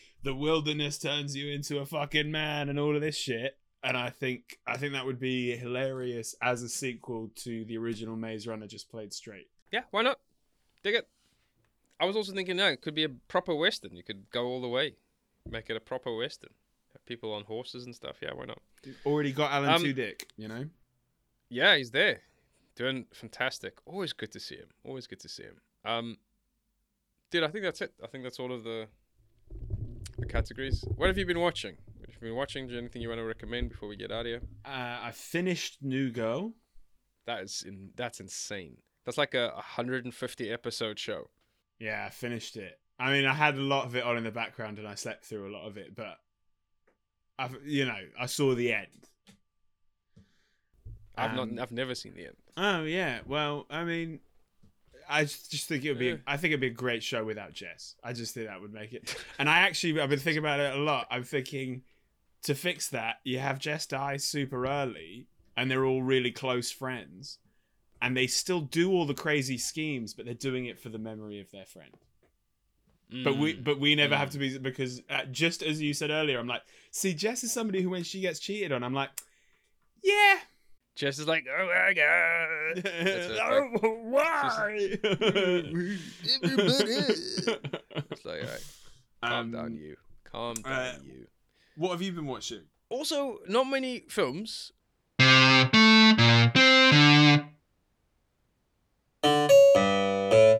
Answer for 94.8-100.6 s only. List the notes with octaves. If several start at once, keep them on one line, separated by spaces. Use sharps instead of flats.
C3
A3
A#2
C4
D3
D3
C#5
G2
A2